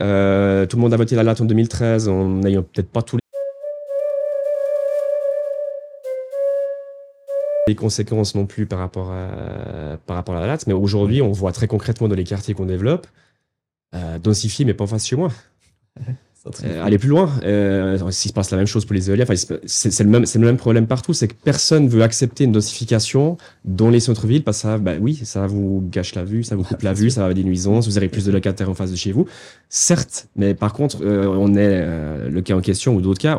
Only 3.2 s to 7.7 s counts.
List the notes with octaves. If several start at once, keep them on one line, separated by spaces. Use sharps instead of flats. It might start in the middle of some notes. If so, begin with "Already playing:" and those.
C#5
D5
C#5
D5
C#5
D5
C#5
D5
C#5
D5
C#5
D5
C#5
D5
C#5
D5
C#5
D5
C#5
C5
C#5
C#5
D5